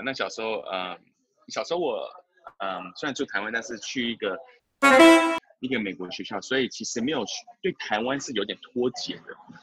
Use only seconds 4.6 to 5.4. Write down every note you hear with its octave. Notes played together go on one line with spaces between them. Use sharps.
C#4
C4
E4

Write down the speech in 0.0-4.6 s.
那小时候，嗯，小时候我，嗯，虽然住台湾，但是去一个